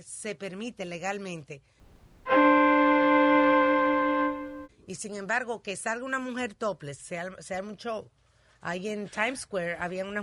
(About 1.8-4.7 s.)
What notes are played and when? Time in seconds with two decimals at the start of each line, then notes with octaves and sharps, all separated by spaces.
2.27 D4 C5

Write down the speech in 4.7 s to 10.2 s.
y sin embargo que salga una mujer topless, se arma, se arma un show. Ahí en Times Square habían unas